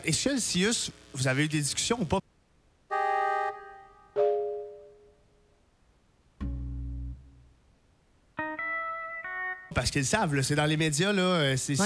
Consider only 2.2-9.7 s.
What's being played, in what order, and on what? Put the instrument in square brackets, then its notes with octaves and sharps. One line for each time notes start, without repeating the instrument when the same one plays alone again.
[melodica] G4 G#4 D#5
[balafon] G#4 D5 F5
[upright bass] B1 C#4
[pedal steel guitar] D#4
E5
F#4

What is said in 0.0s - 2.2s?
Et chez le CIUS, vous avez eu des discussions ou pas?